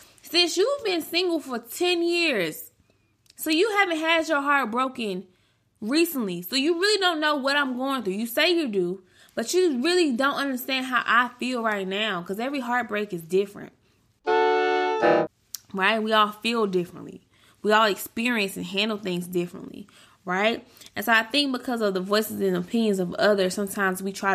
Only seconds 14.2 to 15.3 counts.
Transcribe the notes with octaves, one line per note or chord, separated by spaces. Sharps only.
D4 F#4 A4
G2 A#2 D#3 E3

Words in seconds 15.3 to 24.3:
right? We all feel differently. We all experience and handle things differently, right? And so I think because of the voices and opinions of others, sometimes we try